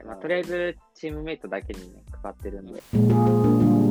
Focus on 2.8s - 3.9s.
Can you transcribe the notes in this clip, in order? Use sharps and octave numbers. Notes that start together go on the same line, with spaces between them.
A#2 F3 G#3
F4 G#4
G#4 C5
A#3 D4
D3 G3 A#3 D4 F4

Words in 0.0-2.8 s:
まあ、うんとりあえず、チームメイトだけにね、かかってるんで。